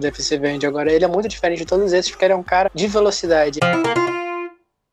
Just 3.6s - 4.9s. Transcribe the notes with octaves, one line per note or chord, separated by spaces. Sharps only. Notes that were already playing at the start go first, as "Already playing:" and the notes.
F3
E4
A#3
F4
F4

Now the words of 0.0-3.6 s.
defensive end agora, ele é muito diferente de todos esses, porque ele é um cara de velocidade,